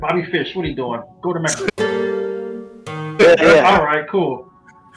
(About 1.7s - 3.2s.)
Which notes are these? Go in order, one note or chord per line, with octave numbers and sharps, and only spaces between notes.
G3 A#3 A4
D#3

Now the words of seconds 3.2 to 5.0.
Yeah, yeah. All right, cool.